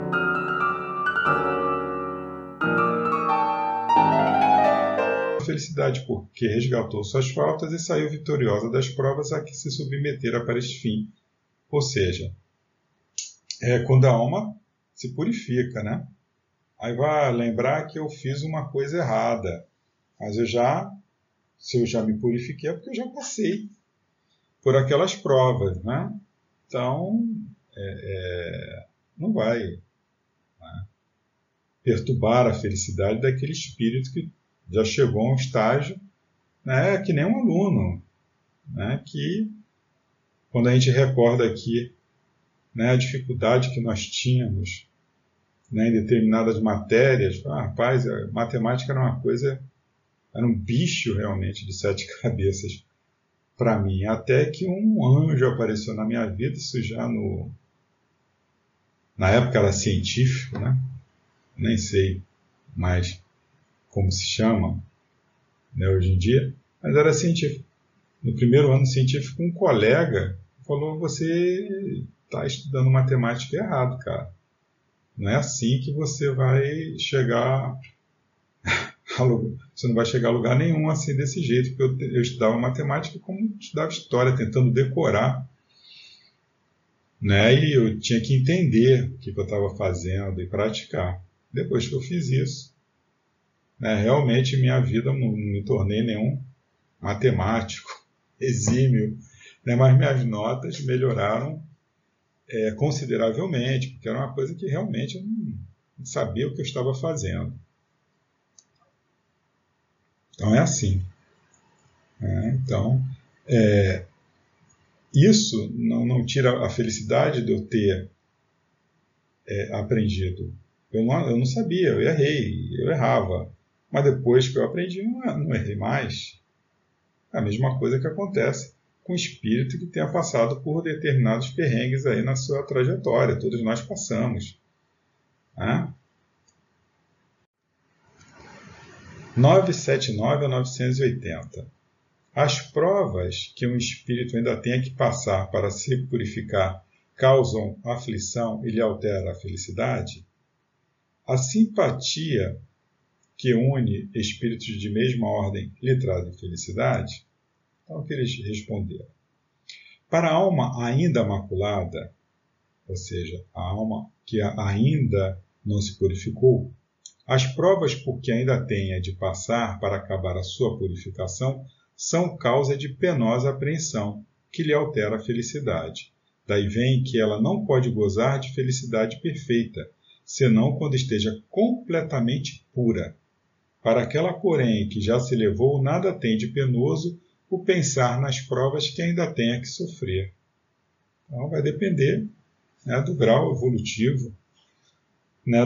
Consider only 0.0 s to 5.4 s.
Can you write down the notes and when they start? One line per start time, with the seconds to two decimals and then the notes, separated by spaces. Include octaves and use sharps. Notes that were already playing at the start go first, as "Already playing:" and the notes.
Already playing: F2 D3 F#3
0.12 D#6 F6
0.35 E6
0.48 F6
0.60 D6 E6
1.06 F#6
1.16 F6
1.25 D#2 D3 F#3 A#3 C#4 D6 E6
2.61 A#2 F3 A#3 D#4 D#6 F6
2.77 D6 E6
3.05 E6
3.12 C#6 D#6
3.29 G5 A5
3.89 A#5
3.96 G#2 D#3 G3 C4 G5 A5
4.12 E5
4.19 F5
4.27 F#5
4.34 G5
4.41 F#5 G#5
4.58 D#5
4.64 D5 E5
4.98 A#4 C5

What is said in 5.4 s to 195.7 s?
felicidade, porque resgatou suas faltas e saiu vitoriosa das provas a que se submetera para este fim. Ou seja, é quando a alma se purifica, né? Aí vai lembrar que eu fiz uma coisa errada. Mas eu já, se eu já me purifiquei, é porque eu já passei por aquelas provas, né? Então, é, é, não vai né, perturbar a felicidade daquele espírito que já chegou a um estágio, né, que nem um aluno, né, que quando a gente recorda aqui né, a dificuldade que nós tínhamos né, em determinadas matérias, ah, rapaz, matemática era uma coisa, era um bicho realmente de sete cabeças para mim, até que um anjo apareceu na minha vida, isso já no na época era científico, né? Nem sei mais como se chama né, hoje em dia, mas era científico. No primeiro ano científico, um colega falou: Você está estudando matemática errado, cara. Não é assim que você vai chegar a você não vai chegar a lugar nenhum assim desse jeito, porque eu, eu estudava matemática como estudava história, tentando decorar, né? E eu tinha que entender o que, que eu estava fazendo e praticar. Depois que eu fiz isso, né, realmente minha vida não me tornei nenhum matemático exímio, né, mas minhas notas melhoraram é, consideravelmente, porque era uma coisa que realmente eu não sabia o que eu estava fazendo. Então é assim. É, então, é, isso não, não, tira a felicidade de eu ter é, aprendido. Eu não, eu não, sabia, eu errei, eu errava. Mas depois que eu aprendi, não, não errei mais. É a mesma coisa que acontece com o espírito que tenha passado por determinados perrengues aí na sua trajetória. Todos nós passamos. Né? 979 a 980. As provas que um espírito ainda tenha que passar para se purificar causam aflição e lhe altera a felicidade? A simpatia que une espíritos de mesma ordem lhe trazem felicidade? Então, o que eles responderam? Para a alma ainda maculada, ou seja, a alma que ainda não se purificou, as provas por que ainda tenha de passar para acabar a sua purificação são causa de penosa apreensão, que lhe altera a felicidade. Daí vem que ela não pode gozar de felicidade perfeita, senão quando esteja completamente pura. Para aquela, porém, que já se levou, nada tem de penoso o pensar nas provas que ainda tenha que sofrer. Então, vai depender né, do grau evolutivo né,